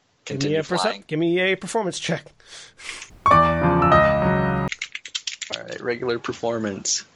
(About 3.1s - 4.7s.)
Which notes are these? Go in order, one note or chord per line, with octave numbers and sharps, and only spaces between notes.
C#6
E2 D5 D6
C#3 F3
E6
C#2 D#5 D#6
C#3 F#3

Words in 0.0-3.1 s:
continue a percep- flying? Give me a performance check.